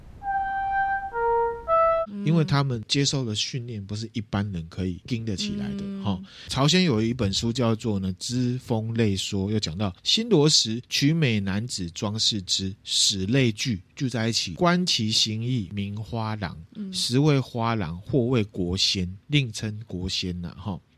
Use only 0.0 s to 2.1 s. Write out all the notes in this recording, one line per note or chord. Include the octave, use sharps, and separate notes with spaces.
G5
A#4
E5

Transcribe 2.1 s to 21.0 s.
因为他们接受的训练不是一般人可以经得起来的哈、嗯。朝鲜有一本书叫做呢《知风类说》，又讲到新罗时取美男子装饰之，使类聚聚在一起，观其形意，名花郎。实为花郎，或为国仙，另称国仙呐哈。